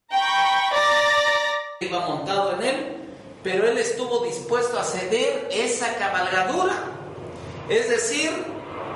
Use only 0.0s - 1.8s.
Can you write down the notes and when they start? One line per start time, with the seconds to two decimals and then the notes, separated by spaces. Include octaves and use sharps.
0.14 G5 A#5 B5 C#6
0.74 D5 A#5 A#6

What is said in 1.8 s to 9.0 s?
iba montado en él, pero él estuvo dispuesto a ceder esa cabalgadura. Es decir,